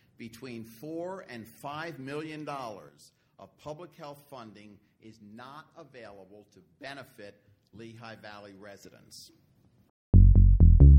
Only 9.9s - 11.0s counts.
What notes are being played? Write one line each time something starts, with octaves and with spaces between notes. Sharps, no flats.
F#1
F#1
E1
C#2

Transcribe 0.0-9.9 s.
between four and five million dollars of public health funding is not available to benefit Lehigh Valley residents.